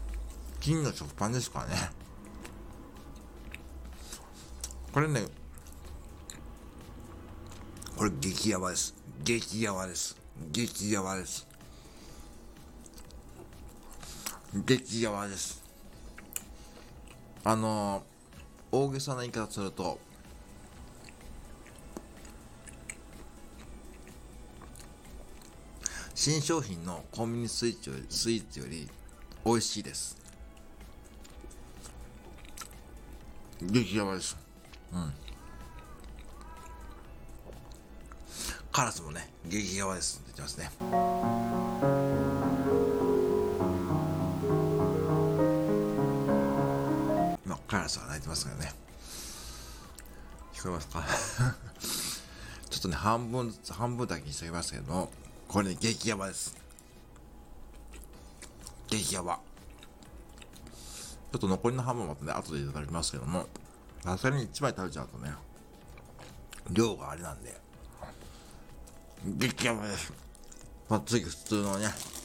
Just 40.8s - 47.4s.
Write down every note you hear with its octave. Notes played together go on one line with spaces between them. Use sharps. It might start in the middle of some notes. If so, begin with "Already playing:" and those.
Already playing: A#2 F#3
F#3 F5
A#2
F#3
C#3 C#5
F1
F2
G#4
F2 A#4
F2 F#4
G#4
F#4
G#3 F#4
F#2 F4
D#3
F#2
G#4
D#3 F#4
G#4
F#2
A#4
D#3
G#4
D#4 C5
G#3
C#3
C#2 C#5
C#3
D#4
D#5
F3 F5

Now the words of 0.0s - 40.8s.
金の食パンですからね。これね、これ激ヤバです。激ヤバです。激ヤバです。激ヤバです。あのー、大げさな言い方すると、新商品のコンビニスイーツよりスイーツより美味しいです。激ヤバです。うん。カラスもね、激ヤバですって言ってますね。